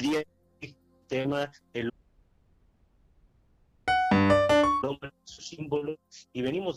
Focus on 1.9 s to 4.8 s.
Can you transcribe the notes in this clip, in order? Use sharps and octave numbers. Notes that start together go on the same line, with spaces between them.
F#5
G2
D5
D4
C#6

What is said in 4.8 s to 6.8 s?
hombre su símbolo, y venimos